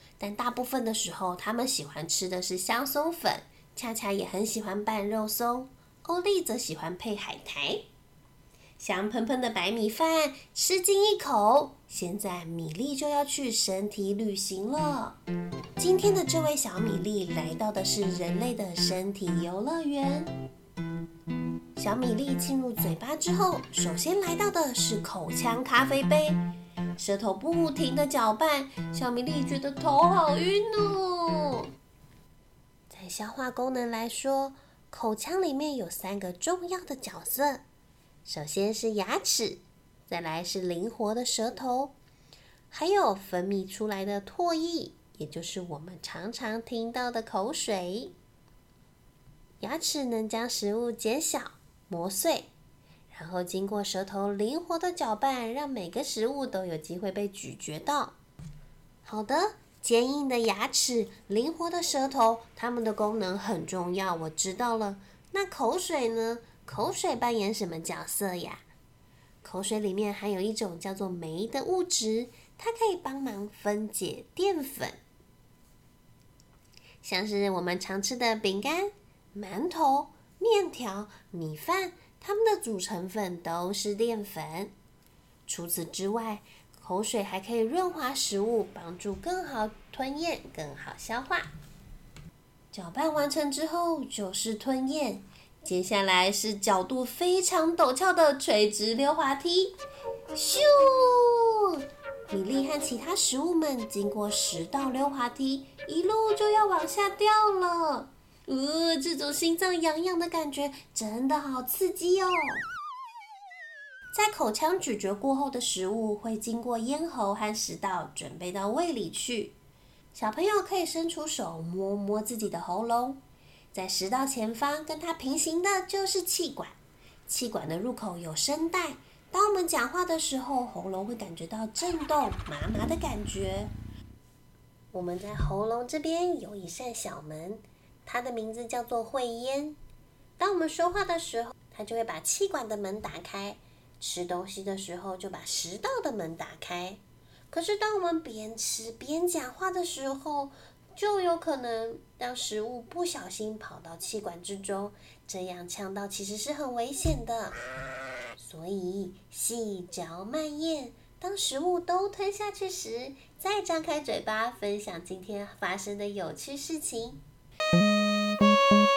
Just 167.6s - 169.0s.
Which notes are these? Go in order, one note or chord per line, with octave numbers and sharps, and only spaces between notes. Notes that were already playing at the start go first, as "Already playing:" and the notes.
Already playing: D#5
F3
G#3
G#3 C#5
G#3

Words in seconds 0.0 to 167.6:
但大部分的时候他们喜欢吃的是香松粉。恰恰也很喜欢拌肉松，欧丽则喜欢配海苔。香喷喷的白米饭，吃进一口。现在米粒就要去身体旅行了。今天的这位小米粒来到的是人类的身体游乐园。小米粒进入嘴巴之后，首先来到的是口腔咖啡杯，舌头不停的搅拌，小米粒觉得头好晕哦。在消化功能来说，口腔里面有三个重要的角色。首先是牙齿，再来是灵活的舌头，还有分泌出来的唾液，也就是我们常常听到的口水。牙齿能将食物减小、磨碎，然后经过舌头灵活的搅拌，让每个食物都有机会被咀嚼到。好的，坚硬的牙齿、灵活的舌头，它们的功能很重要。我知道了。那口水呢？口水扮演什么角色呀？口水里面含有一种叫做酶的物质，它可以帮忙分解淀粉。像是我们常吃的饼干、馒头、面条、米饭，它们的主成分都是淀粉。除此之外，口水还可以润滑食物，帮助更好吞咽、更好消化。搅拌完成之后就是吞咽，接下来是角度非常陡峭的垂直溜滑梯，咻！米粒和其他食物们经过十道溜滑梯，一路就要往下掉了。呃，这种心脏痒痒的感觉真的好刺激哦！在口腔咀嚼过后的食物会经过咽喉和食道，准备到胃里去。小朋友可以伸出手摸摸自己的喉咙，在食道前方跟它平行的就是气管，气管的入口有声带。当我们讲话的时候，喉咙会感觉到震动、麻麻的感觉。我们在喉咙这边有一扇小门，它的名字叫做会咽。当我们说话的时候，它就会把气管的门打开；吃东西的时候，就把食道的门打开。可是，当我们边吃边讲话的时候，就有可能让食物不小心跑到气管之中，这样呛到其实是很危险的。所以细嚼慢咽，当食物都吞下去时，再张开嘴巴分享今天发生的有趣事情。